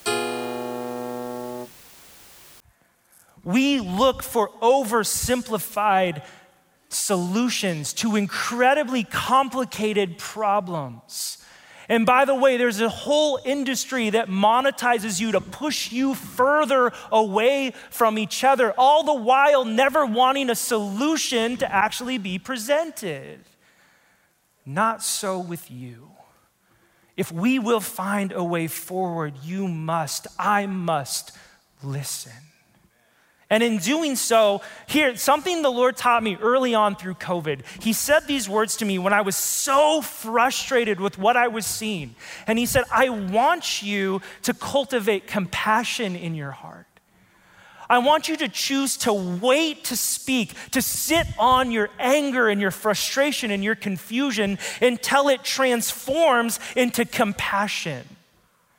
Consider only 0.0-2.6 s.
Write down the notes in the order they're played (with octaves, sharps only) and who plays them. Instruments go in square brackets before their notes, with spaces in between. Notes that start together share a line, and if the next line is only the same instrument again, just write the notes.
[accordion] B2 [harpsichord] F4 G#4